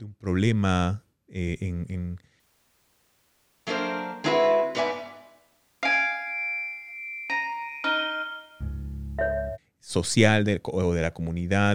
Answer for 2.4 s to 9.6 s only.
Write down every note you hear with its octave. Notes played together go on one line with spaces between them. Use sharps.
F#3 A3 A#3 D4 A#4 C5
G#3 C4 D4 E4 F#4 B4
G#2 B3 B4 D5 E5 G#5
F5 G#5 C7 D7
A#5 D#7
D#4 F6 G7
C#2 G#2
C#5 E5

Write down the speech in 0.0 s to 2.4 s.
problema eh, en,